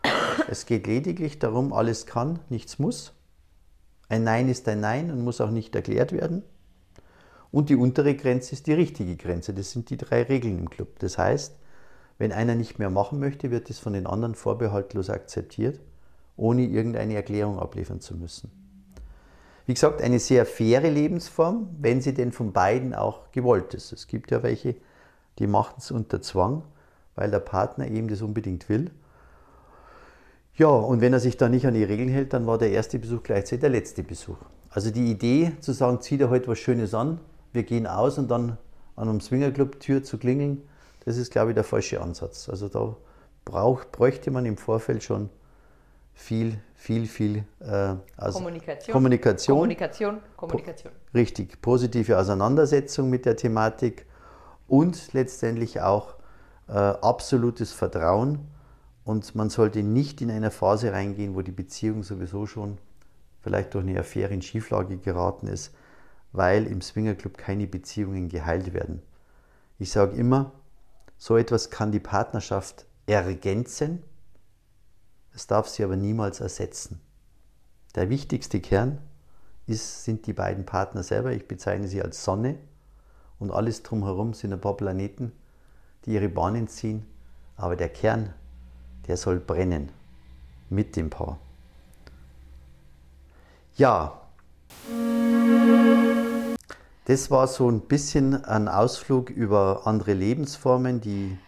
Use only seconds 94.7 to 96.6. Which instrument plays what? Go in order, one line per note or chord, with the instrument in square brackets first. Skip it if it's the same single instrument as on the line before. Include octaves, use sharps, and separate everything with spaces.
[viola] A#3 C#4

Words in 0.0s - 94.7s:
Es geht lediglich darum, alles kann, nichts muss. Ein Nein ist ein Nein und muss auch nicht erklärt werden. Und die untere Grenze ist die richtige Grenze. Das sind die drei Regeln im Club. Das heißt, wenn einer nicht mehr machen möchte, wird es von den anderen vorbehaltlos akzeptiert, ohne irgendeine Erklärung abliefern zu müssen. Wie gesagt, eine sehr faire Lebensform, wenn sie denn von beiden auch gewollt ist. Es gibt ja welche, die machen es unter Zwang, weil der Partner eben das unbedingt will. Ja, und wenn er sich da nicht an die Regeln hält, dann war der erste Besuch gleichzeitig der letzte Besuch. Also die Idee zu sagen, zieh dir heute was Schönes an, wir gehen aus und dann an einem Swingerclub-Tür zu klingeln, das ist, glaube ich, der falsche Ansatz. Also da brauch, bräuchte man im Vorfeld schon viel, viel, viel äh, also Kommunikation. Kommunikation. Kommunikation, Kommunikation. Po richtig, positive Auseinandersetzung mit der Thematik und letztendlich auch äh, absolutes Vertrauen. Und man sollte nicht in eine Phase reingehen, wo die Beziehung sowieso schon vielleicht durch eine Affäre in Schieflage geraten ist, weil im Swingerclub keine Beziehungen geheilt werden. Ich sage immer, so etwas kann die Partnerschaft ergänzen, es darf sie aber niemals ersetzen. Der wichtigste Kern ist, sind die beiden Partner selber. Ich bezeichne sie als Sonne und alles drumherum sind ein paar Planeten, die ihre Bahnen ziehen. Aber der Kern, der soll brennen mit dem Paar. Ja,